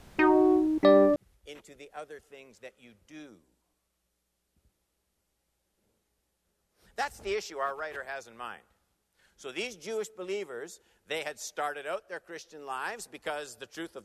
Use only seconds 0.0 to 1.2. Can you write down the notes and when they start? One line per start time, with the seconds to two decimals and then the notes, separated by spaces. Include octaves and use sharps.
0.19 D#4 F#4
0.83 G3 D4 D5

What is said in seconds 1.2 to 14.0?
into the other things that you do That's the issue our writer has in mind. So these Jewish believers, they had started out their Christian lives because the truth of